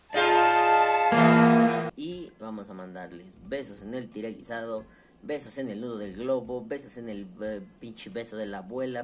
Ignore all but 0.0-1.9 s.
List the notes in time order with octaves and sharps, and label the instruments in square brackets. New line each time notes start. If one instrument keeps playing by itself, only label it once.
[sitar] D#4 F4 G#4 [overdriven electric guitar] D5 F5 [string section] A5
[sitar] A2 E3 B3 [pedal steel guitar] A#3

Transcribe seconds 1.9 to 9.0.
Y vamos a mandarles besos en el tiraguisado besos en el nudo del globo, besos en el eh, pinche beso de la abuela,